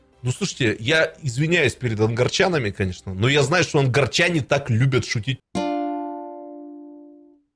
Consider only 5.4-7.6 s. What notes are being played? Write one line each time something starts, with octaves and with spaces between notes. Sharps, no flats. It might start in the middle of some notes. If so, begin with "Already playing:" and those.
D4 F4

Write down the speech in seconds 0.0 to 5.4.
Ну, слушайте, я извиняюсь перед ангарчанами, конечно, но я знаю, что ангарчане так любят шутить